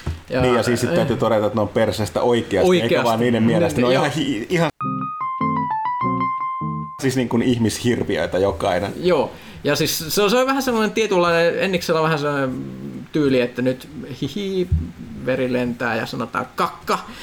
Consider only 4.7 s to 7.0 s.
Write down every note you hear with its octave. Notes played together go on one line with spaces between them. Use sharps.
C2 C3 D#3 G3 C4 D#6
D#6
C6
F#2 D#3 A3 C4 C6
B5
A5
B5
C2 B2 F#3 C4 C6
C6
C6
E2 D#3 A3